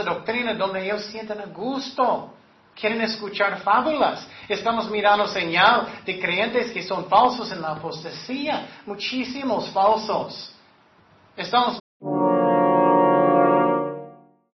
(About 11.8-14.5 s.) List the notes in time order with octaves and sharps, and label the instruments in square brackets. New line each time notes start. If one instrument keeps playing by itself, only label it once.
[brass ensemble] D3 D#3 F3 F#3 A#3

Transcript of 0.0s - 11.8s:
doctrina donde ellos sienten a gusto. Quieren escuchar fábulas. Estamos mirando señal de creyentes que son falsos en la apostasía. Muchísimos falsos. Estamos